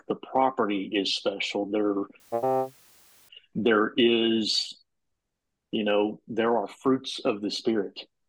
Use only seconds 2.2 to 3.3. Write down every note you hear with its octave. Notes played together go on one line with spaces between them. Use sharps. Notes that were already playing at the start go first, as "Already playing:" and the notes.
A#2
C3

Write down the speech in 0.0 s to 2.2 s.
The property is special. There,